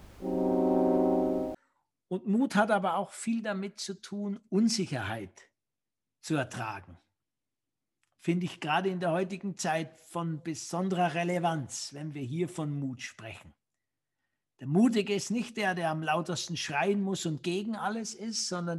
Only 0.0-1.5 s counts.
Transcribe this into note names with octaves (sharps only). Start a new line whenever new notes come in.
F#3 C4 C#4 D#4 G4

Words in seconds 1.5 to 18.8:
Und Mut hat aber auch viel damit zu tun, Unsicherheit zu ertragen. Finde ich gerade in der heutigen Zeit von besonderer Relevanz, wenn wir hier von Mut sprechen. Der Mutige ist nicht der, der am lautesten schreien muss und gegen alles ist, sondern